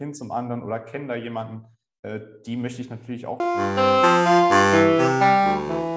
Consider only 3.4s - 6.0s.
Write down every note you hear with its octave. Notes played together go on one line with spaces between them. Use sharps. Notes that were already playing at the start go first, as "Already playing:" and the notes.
Already playing: F4
G2
C4
F3
F4
G2
E3
C3
G3
D2
E3